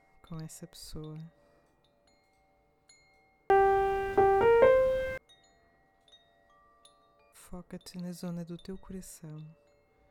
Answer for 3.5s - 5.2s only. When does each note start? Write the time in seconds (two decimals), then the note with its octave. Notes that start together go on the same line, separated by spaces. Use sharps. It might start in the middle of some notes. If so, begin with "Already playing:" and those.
Already playing: G4
4.17 G4
4.41 A#4
4.62 C5